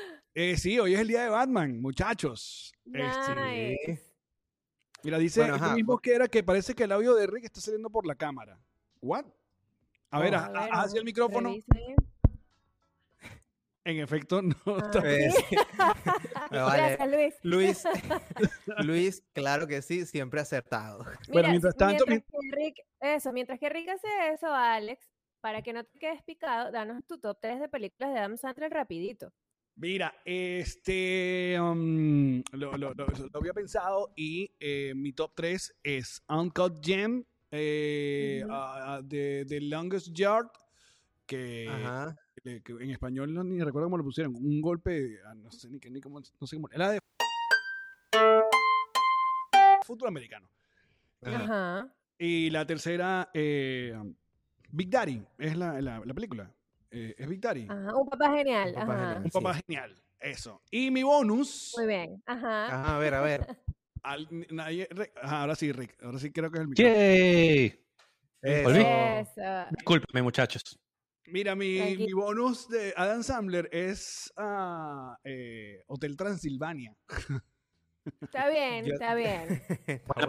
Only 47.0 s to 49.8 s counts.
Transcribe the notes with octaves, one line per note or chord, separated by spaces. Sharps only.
A#5
G6
A3
C6
C6
G4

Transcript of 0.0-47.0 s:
Eh, sí, hoy es el día de Batman, muchachos. Este, mira, dice Bueno, ajá. mismo que era que parece que el audio de Rick está saliendo por la cámara. ¿What? A ver, Oh. A ver, hacia el micrófono. revise. En efecto, no Ah. está sí. Pero vale. Gracias, Luis. Luis, Luis, claro que sí, siempre acertado. Bueno, mientras tanto, mientras que Rick, eso, mientras que Rick hace eso, Alex, para que no te quedes picado, danos tu top 3 de películas de Adam Sandler rapidito. Mira, este um, lo, lo- lo- lo había pensado y eh, mi top 3 es Uncut Gem, eh, ah, de The Longest Yard, que, Ajá. que- que en español no, ni recuerdo cómo lo pusieron, un golpe, ah, no sé ni, qué- ni cómo, no sé cómo, era de